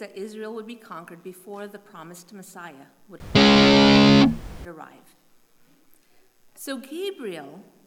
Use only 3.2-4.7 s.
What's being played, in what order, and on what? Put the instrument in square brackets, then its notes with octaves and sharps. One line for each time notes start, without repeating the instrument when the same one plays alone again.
[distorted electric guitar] G#3 C#4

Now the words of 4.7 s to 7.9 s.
arrive. So Gabriel